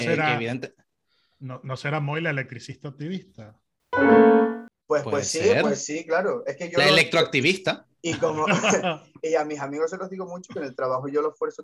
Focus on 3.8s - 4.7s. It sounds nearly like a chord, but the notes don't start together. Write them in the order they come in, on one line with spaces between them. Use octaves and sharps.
B4 C#4 A4 A#3 A3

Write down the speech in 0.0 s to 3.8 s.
Será- que evidente- ¿No, no será Moy la electricista activista?